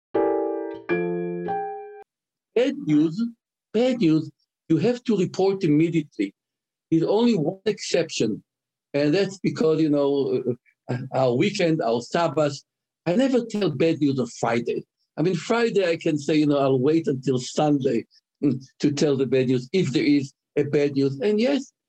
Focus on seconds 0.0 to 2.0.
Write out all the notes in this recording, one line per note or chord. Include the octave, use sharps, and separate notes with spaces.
E4 G4 A4 A#4 D5 G#5
F3 A4 G#6 D7
G#4 G5